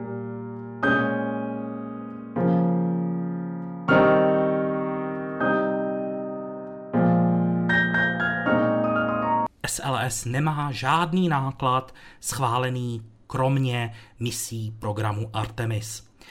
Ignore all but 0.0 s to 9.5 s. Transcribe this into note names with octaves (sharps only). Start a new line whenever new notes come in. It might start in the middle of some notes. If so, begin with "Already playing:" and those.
Already playing: A#2 G3 A#3
A#2 G#3 C#4 D#6 G6
C#3 F3 A#3
D#3 G3 C4 D#4 C#6 F6
C3 G3 C4 D#4 D#6 G6
A#2 F3 G#3
G6 A#6
G6 A#6
F6 G#6
A#2 G#3 C4 D#4 C#6 F6
D#6
F6
C6 D#6
A#5 C#6